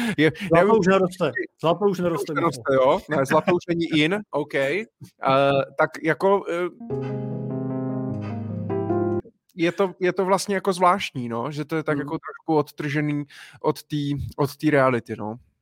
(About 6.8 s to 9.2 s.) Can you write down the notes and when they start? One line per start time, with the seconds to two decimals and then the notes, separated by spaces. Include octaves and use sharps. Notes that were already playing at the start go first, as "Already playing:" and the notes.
Already playing: A#3
6.90 C3 G#4
7.09 G#3
7.31 E3
7.50 C3
7.70 C3
7.89 G#3
8.09 G#2
8.30 A#3
8.49 F3
8.70 E4 G4
8.89 G#2 F4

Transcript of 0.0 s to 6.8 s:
Je, zlato nevím, už neroste. Zlato už neroste. neroste jo? Ne, zlato už není in, OK. Uh, tak jako uh,